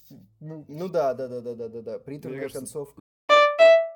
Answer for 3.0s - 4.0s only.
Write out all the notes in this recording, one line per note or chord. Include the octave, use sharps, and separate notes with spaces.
D5
E5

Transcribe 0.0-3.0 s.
ну, ну да, да, да, да, да, да, да. Приторная мне концовка.